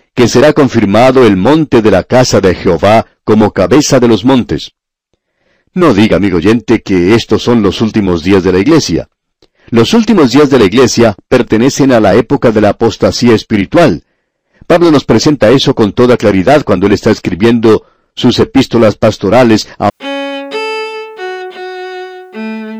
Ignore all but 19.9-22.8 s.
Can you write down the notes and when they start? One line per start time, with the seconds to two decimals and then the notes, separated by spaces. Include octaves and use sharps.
20.01 C#4
20.51 A4
21.17 F#4
21.52 F#4
22.33 A3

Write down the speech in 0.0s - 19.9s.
que será confirmado el monte de la casa de Jehová como cabeza de los montes. No diga, amigo oyente, que estos son los últimos días de la iglesia. Los últimos días de la iglesia pertenecen a la época de la apostasía espiritual. Pablo nos presenta eso con toda claridad cuando él está escribiendo sus epístolas pastorales a